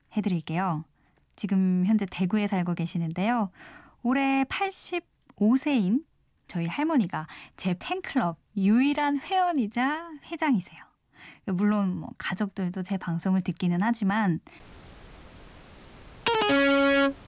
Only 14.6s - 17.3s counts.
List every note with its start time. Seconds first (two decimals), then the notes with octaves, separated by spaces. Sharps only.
16.28 A#4
16.35 A4
16.42 G#4
16.49 C#4